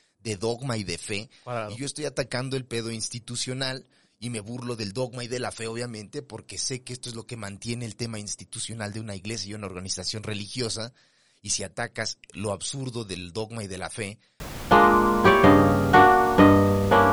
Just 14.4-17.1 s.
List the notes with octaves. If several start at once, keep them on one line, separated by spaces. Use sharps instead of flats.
G#3 A#3 D4 F4
E4 G4 C#5 D5
G2 C#3 D#5 F5
A#3 D4 F#4
G2 D#5
A#3 C#4 D4 E4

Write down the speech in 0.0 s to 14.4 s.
de dogma y de fe, y yo estoy atacando el pedo institucional y me burlo del dogma y de la fe, obviamente, porque sé que esto es lo que mantiene el tema institucional de una iglesia y una organización religiosa, y si atacas lo absurdo del dogma y de la fe,